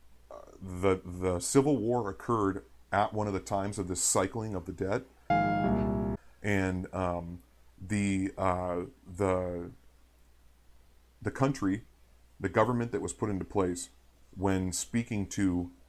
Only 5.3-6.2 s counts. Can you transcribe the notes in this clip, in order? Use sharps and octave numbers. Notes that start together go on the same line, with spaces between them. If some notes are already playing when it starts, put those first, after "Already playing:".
Already playing: A#1 G#2 D#3 F5 G#5
C2 A#2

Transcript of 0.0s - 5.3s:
uh, the, the Civil War occurred at one of the times of this cycling of the debt,